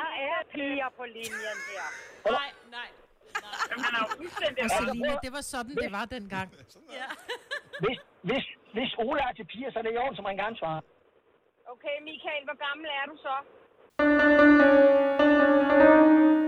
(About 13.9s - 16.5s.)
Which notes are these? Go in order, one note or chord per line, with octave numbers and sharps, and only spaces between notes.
D4
D4
D4
C#4
D4
C#4
C#4
D4
D#4